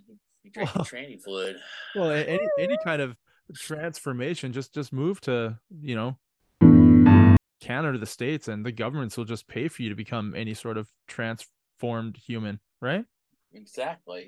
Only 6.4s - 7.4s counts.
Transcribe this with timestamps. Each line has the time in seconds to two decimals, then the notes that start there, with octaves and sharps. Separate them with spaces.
6.61 F#2 A2 E3 B3 D4
7.06 G2
7.14 A2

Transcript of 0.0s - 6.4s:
He, he drank Well- tranny fluid. well, any any kind of transformation, just just move to you know